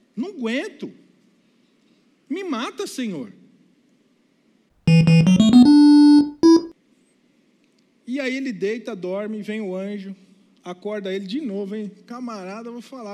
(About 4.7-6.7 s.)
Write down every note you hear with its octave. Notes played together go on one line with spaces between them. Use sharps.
E3
E3
F#3
A3
B3
D4
E4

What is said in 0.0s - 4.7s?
Não aguento. Me mata, Senhor.